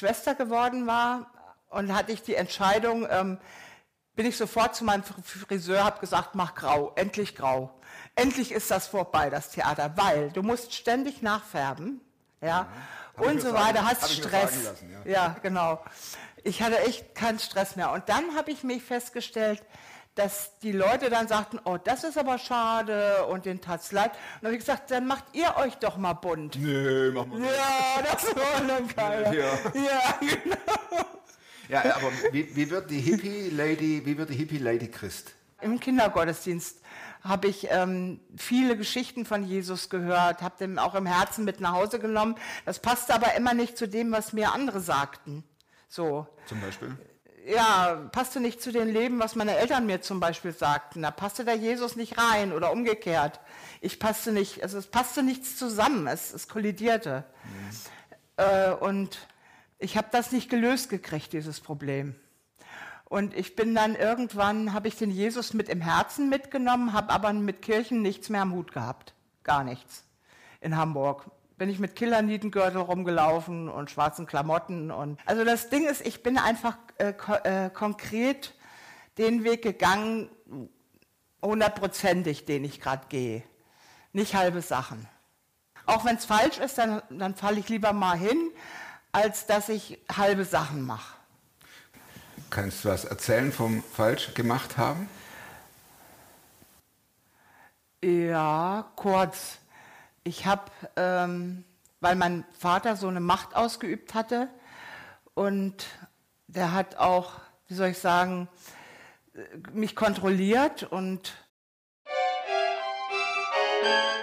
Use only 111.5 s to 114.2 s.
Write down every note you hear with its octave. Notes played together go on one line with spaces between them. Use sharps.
C5 D5 F#5
G4 E5 F5 G#5
G5 C6
G4 F5 D6 E6
E4 G#4 C#5 D#5 F#5 A#5
A3 A4 C#5 G#5 G6 G#6